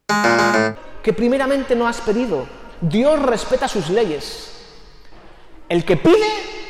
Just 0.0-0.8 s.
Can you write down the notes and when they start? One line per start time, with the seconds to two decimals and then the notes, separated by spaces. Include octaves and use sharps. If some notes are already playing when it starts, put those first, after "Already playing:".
0.10 G#3
0.24 A#2
0.39 G#3
0.54 A2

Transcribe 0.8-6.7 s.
que primeramente no has pedido. Dios respeta sus leyes. El que pide,